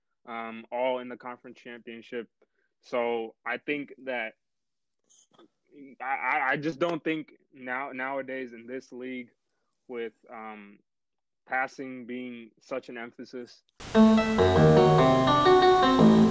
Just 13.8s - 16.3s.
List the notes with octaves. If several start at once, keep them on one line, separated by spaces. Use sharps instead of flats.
A3
E5
F#2
D#2
F#3
C3
D4
F#4
F#4
C4
A1